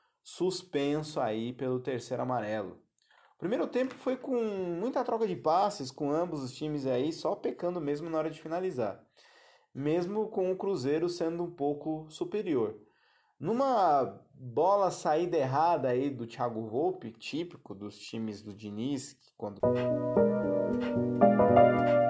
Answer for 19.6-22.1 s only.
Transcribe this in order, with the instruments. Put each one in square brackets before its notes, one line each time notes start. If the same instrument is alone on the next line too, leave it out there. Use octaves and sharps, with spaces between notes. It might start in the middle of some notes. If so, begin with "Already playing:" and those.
[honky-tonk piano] B2 B4 D#5
D4
G#3 A#4 D5
D4
B3
B2
G#3 D5 F5
B4 D#5
B2
D5 F5
D4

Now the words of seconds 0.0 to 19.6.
suspenso aí pelo terceiro amarelo. Primeiro tempo foi com muita troca de passes com ambos os times aí, só pecando mesmo na hora de finalizar. Mesmo com o Cruzeiro sendo um pouco superior. Numa bola saída errada aí do Thiago Volpe, típico dos times do Diniz, que quando